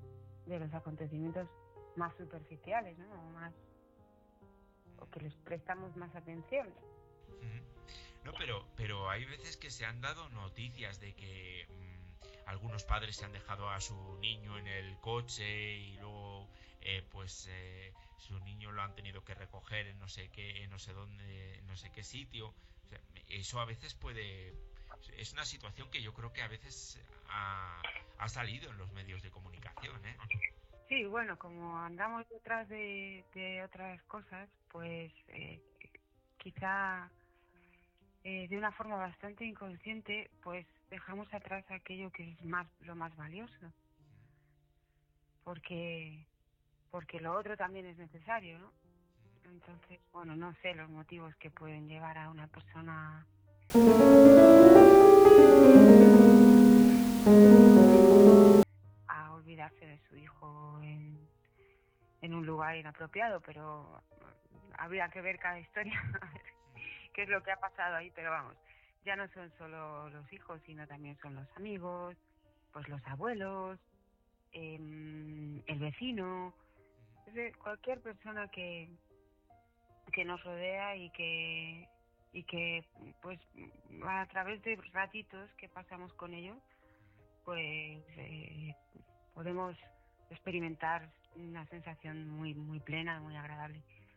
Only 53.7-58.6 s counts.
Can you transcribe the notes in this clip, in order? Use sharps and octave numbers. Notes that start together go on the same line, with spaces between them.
A#3
A3
C#4
C#4
D4
E4
F4
F#4
G4
G#4
G#4
D4
C#4
C4
G#3
A#3
B3
A#3
G#3
B3
A#3
F#3
G3
G#3
A3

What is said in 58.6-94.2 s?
a olvidarse de su hijo en, en un lugar inapropiado, pero habría que ver cada historia, a qué es lo que ha pasado ahí, pero vamos, ya no son solo los hijos, sino también son los amigos, pues los abuelos, em, el vecino, cualquier persona que, que nos rodea y que y que pues a través de ratitos que pasamos con ellos pues eh, podemos experimentar una sensación muy muy plena muy agradable